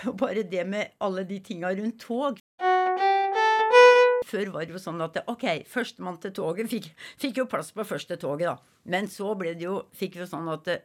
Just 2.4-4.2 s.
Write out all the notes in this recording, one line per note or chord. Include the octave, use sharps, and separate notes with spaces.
F#4
G4
A4
B4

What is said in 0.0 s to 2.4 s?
bare det med alle de tinga rundt tog.